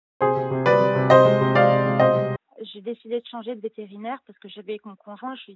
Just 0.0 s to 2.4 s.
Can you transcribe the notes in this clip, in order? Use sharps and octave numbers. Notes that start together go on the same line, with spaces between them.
C3 G#4 C5
C3
C3
G3 B4 D5
G3
C3
C3 C5 D#5
G#3
C3
G#3 D5 F5
C3
G#3
B2 C5 D#5
G3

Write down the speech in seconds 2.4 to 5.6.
J'ai décidé de changer de vétérinaire parce que j'avais avec mon conjoint, je lui ai